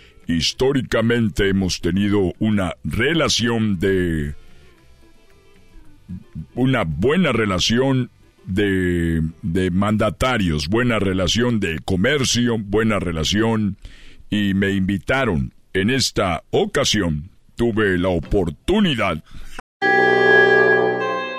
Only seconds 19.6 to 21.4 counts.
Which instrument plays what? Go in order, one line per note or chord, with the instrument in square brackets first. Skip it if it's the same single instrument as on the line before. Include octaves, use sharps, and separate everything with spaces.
[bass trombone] B1 [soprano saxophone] G4 [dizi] G#6
[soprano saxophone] C5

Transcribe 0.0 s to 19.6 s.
históricamente hemos tenido una relación de una buena relación de, de mandatarios, buena relación de comercio, buena relación y me invitaron. En esta ocasión tuve la oportunidad